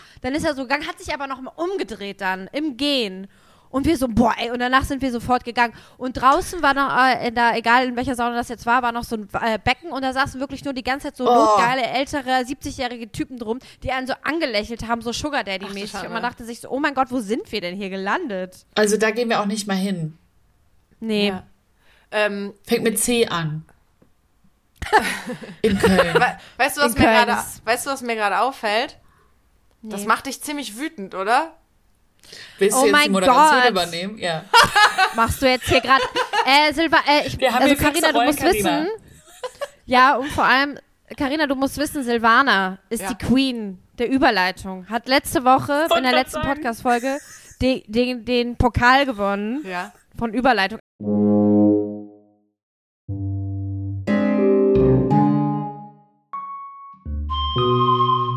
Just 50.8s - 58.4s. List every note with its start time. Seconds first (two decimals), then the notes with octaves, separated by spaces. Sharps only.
51.02 G#2
53.08 G2
54.07 G#3 C4 D4 B6
54.38 G4
54.75 B1 C3
55.10 D3 G#3 G#5
56.33 C#6
57.06 D2
57.30 C6
57.56 B2 D#6